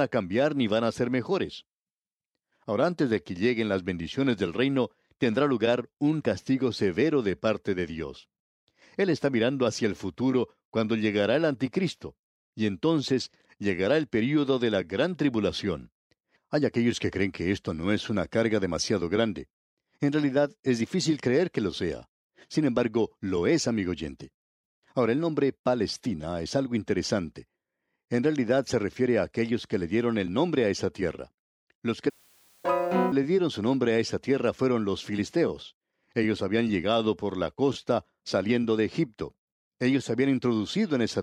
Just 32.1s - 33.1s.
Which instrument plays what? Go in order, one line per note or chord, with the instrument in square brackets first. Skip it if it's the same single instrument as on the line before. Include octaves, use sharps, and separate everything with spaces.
[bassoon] F3 [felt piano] C#5 B5 D#6
[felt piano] F#3 B3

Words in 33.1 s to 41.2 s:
le dieron su nombre a esa tierra fueron los filisteos. Ellos habían llegado por la costa saliendo de Egipto. Ellos se habían introducido en esa